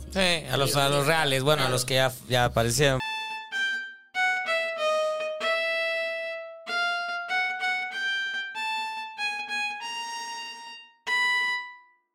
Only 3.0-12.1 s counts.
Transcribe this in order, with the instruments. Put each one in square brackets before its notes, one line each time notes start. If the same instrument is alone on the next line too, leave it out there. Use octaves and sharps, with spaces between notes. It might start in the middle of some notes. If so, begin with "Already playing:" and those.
Already playing: [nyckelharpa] A5
G5
F#5
E5
D#5
E5
F5
F#5
F#5
G5
A5
G#5
G#5
A#5
B5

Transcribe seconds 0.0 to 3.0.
Sí. A los, a los reales, bueno, a los que ya, ya aparecieron.